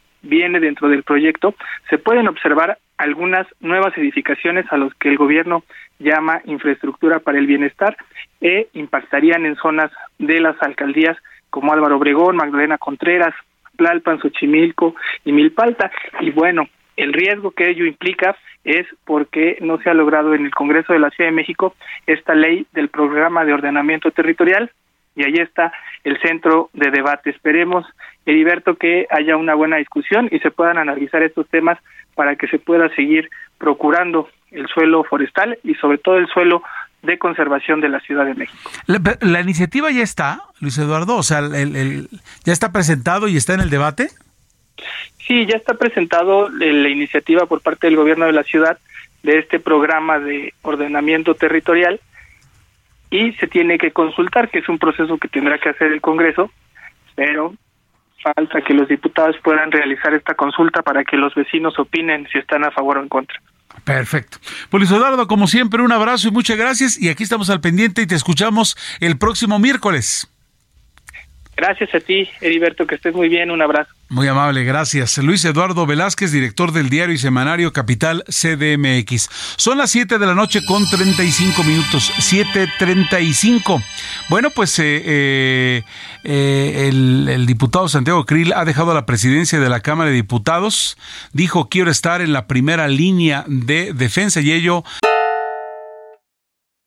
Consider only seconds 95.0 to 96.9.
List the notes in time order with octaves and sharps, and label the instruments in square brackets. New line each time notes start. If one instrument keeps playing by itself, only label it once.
[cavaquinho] A4 D#5 F5 F#5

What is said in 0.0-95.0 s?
viene dentro del proyecto, se pueden observar algunas nuevas edificaciones a los que el gobierno llama infraestructura para el bienestar e impactarían en zonas de las alcaldías como Álvaro Obregón, Magdalena Contreras, Tlalpan, Xochimilco y Milpalta. Y bueno, el riesgo que ello implica es porque no se ha logrado en el Congreso de la Ciudad de México esta ley del programa de ordenamiento territorial y ahí está el centro de debate. Esperemos, Heriberto, que haya una buena discusión y se puedan analizar estos temas para que se pueda seguir procurando el suelo forestal y sobre todo el suelo de conservación de la Ciudad de México. La, iniciativa ya está, Luis Eduardo, o sea, el, ya está presentado y está en el debate. Sí, ya está presentado la iniciativa por parte del gobierno de la ciudad de este programa de ordenamiento territorial y se tiene que consultar, que es un proceso que tendrá que hacer el Congreso, pero falta que los diputados puedan realizar esta consulta para que los vecinos opinen si están a favor o en contra. Perfecto. Pues Eduardo, como siempre, un abrazo y muchas gracias. Y aquí estamos al pendiente y te escuchamos el próximo miércoles. Gracias a ti, Heriberto, que estés muy bien. Un abrazo. Muy amable, gracias. Luis Eduardo Velázquez, director del diario y semanario Capital CDMX. Son las 7 de la noche con 35 minutos. 7.35. Bueno, pues eh, eh, eh, el, el, diputado Santiago Krill ha dejado la presidencia de la Cámara de Diputados. Dijo, quiero estar en la primera línea de defensa y ello